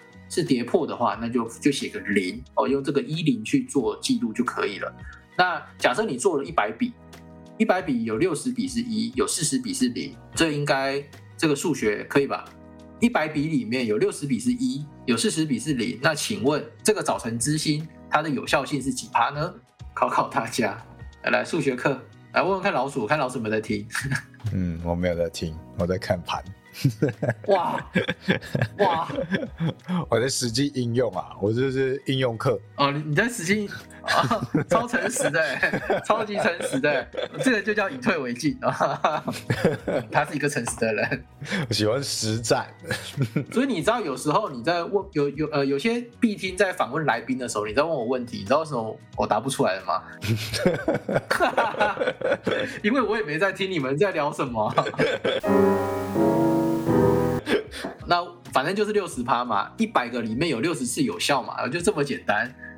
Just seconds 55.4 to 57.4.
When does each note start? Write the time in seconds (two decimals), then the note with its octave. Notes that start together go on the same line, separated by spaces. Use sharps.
55.43 G2 G3 C#4 G#4 D#5
56.15 C#3 E3 A#3 C#4
56.86 E2 B2 G3 B3 D#4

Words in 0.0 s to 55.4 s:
是跌破的话，那就就写个零哦，用这个一零去做记录就可以了。那假设你做了一百笔，一百笔有六十笔是一，有四十笔是零，这应该这个数学可以吧？一百笔里面有六十笔是一，有四十笔是零，那请问这个早晨之星它的有效性是几趴呢？考考大家，来数学课来问问看老鼠，看老鼠有没有在听？嗯，我没有在听，我在看盘。哇哇！我在实际应用啊，我这是应用课哦。你在实际啊， 超诚实的，超级诚实的，这个就叫以退为进啊。他是一个诚实的人，我喜欢实战。所以你知道，有时候你在问有有呃有些必听在访问来宾的时候，你在问我问题，你知道为什么我答不出来的吗？因为我也没在听你们在聊什么。